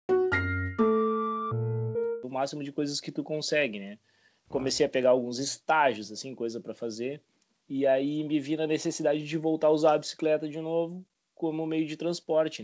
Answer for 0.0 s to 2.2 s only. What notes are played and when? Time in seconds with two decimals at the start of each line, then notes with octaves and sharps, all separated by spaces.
0.09 F#4
0.32 F#2 F6 A#6 C7
0.78 A3 D6
1.51 A#2
1.95 A#4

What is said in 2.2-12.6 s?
o máximo de coisas que tu consegue, né? Comecei a pegar alguns estágios, assim, coisa para fazer. E aí me vi na necessidade de voltar a usar a bicicleta de novo como meio de transporte,